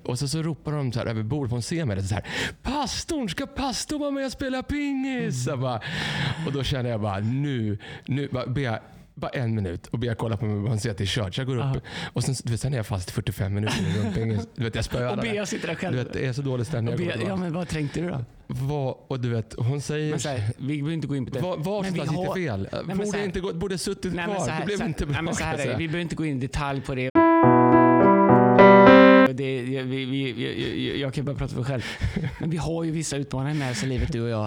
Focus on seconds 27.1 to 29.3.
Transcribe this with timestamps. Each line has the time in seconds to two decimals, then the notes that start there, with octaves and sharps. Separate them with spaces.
27.15 E4
27.43 B2
27.72 E4
28.00 G3
28.29 B2
28.59 G3
28.86 C4